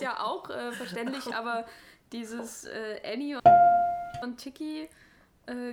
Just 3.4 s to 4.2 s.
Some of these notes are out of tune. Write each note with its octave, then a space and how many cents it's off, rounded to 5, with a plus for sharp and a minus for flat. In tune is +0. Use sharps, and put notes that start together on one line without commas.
F5 +0